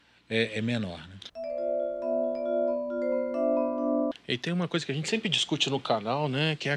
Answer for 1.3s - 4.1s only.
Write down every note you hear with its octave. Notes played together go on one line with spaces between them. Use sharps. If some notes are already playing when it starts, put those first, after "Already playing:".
B3 E5
D5
C5
F4 D5
F4
B3 E5
F4
D5
F4
B3 D5
F4
C5
B3
D4 E5
B3
D4